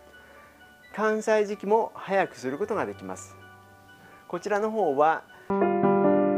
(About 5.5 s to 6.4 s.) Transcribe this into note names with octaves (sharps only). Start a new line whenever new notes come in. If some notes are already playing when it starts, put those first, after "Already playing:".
Already playing: G3
F4
G3
D4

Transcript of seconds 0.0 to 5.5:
完済時期も早くすることができます。こちらの方は